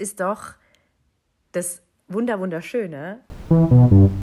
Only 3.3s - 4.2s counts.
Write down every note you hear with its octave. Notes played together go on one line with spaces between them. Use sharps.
E3
B2
G2